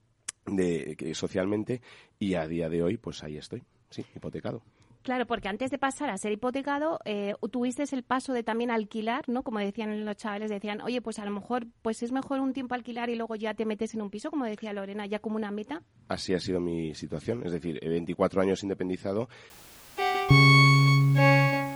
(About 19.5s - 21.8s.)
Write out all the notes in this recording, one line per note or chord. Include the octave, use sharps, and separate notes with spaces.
G4 F#5
C#3 C#6
C#4 C#5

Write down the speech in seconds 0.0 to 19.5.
de que socialmente y a día de hoy pues ahí estoy, sí, hipotecado. Claro, porque antes de pasar a ser hipotecado, eh, tuviste el paso de también alquilar, ¿no? Como decían los chavales, decían, oye, pues a lo mejor, pues es mejor un tiempo alquilar y luego ya te metes en un piso, como decía Lorena, ya como una meta. Así ha sido mi situación, es decir, 24 años independizado